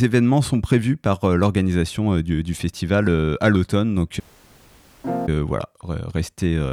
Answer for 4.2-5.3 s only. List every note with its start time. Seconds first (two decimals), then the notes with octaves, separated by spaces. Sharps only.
5.04 C3 F3 A#3